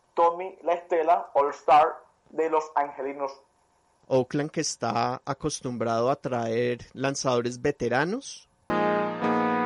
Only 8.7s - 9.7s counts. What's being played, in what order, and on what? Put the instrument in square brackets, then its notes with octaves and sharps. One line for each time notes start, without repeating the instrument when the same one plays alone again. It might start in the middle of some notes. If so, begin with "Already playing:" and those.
Already playing: [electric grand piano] A#2 F3 A#3 D#4 G#4 [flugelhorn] G#3
[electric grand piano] A#2 F3 A#3 D#4 G#4 [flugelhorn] B3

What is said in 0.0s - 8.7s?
Tommy La Estela All-Star de los angelinos. Oakland que está acostumbrado a traer lanzadores veteranos